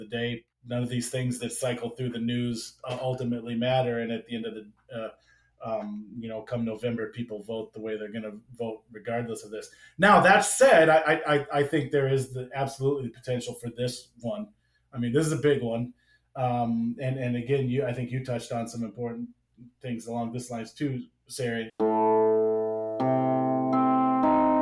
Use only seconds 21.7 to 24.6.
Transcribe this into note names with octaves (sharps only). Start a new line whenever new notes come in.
A2
C3
C4
D#4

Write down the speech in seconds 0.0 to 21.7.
the day, none of these things that cycle through the news uh, ultimately matter, and at the end of the uh, um, you know, come November, people vote the way they're going to vote, regardless of this. Now, that said, I, I, I think there is the absolutely the potential for this one. I mean, this is a big one. Um, and and again, you I think you touched on some important things along this lines too, Sarah.